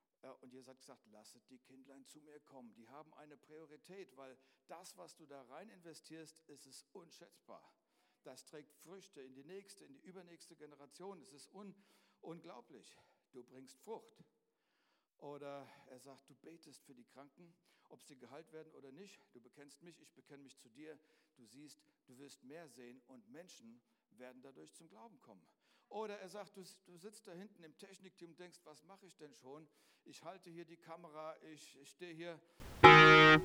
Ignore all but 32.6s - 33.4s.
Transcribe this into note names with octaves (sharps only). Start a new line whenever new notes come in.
D#3 F#4 G#5 E6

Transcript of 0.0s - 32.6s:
und Jesus hat gesagt, lasset die Kindlein zu mir kommen. Die haben eine Priorität, weil das, was du da rein investierst, ist es unschätzbar. Das trägt Früchte in die nächste, in die übernächste Generation. Es ist un unglaublich. Du bringst Frucht. Oder er sagt, du betest für die Kranken, ob sie geheilt werden oder nicht. Du bekennst mich, ich bekenne mich zu dir. Du siehst, du wirst mehr sehen und Menschen werden dadurch zum Glauben kommen. Oder er sagt, du, du sitzt da hinten im Technikteam und denkst, was mache ich denn schon? Ich halte hier die Kamera, ich, ich stehe hier